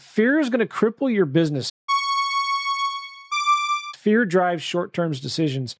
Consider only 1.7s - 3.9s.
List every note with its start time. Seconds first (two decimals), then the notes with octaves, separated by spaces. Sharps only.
1.88 C#6
3.31 D6